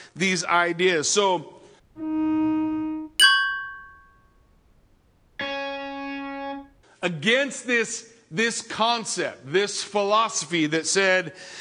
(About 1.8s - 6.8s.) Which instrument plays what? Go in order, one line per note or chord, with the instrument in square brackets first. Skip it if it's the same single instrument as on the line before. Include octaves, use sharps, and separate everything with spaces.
[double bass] D#4
[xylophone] C#6 G6 G#6 F#7
[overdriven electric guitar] C#4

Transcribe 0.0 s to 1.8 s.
these ideas. So,